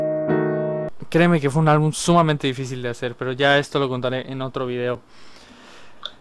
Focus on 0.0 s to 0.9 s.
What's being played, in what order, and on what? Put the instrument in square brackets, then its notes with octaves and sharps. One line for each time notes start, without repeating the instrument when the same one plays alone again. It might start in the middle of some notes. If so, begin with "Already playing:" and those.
Already playing: [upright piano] D#3 A3 D#4 F#4 [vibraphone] D#5
[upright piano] D#3 A3 D#4 F#4